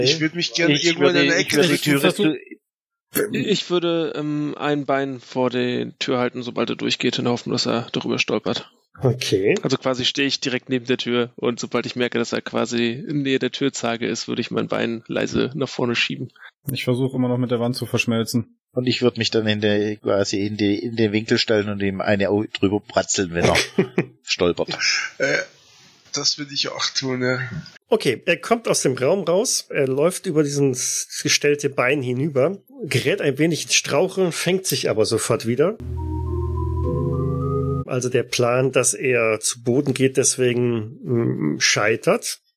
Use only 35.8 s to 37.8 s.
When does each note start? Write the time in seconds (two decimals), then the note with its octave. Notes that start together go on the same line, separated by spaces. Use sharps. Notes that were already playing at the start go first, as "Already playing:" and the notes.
Already playing: E2 B2
35.98 D#4
36.27 F4
36.55 E4
36.85 F2 C#3 E3 F4
37.13 G4
37.42 G#4